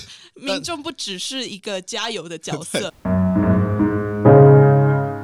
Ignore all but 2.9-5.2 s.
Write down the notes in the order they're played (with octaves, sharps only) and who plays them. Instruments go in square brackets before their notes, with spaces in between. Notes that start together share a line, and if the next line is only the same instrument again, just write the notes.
[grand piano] F#2
G#2
F#2
G#2
G#2
[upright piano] C#3 G#3 D#4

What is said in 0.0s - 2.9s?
民众不只是一个加油的角色。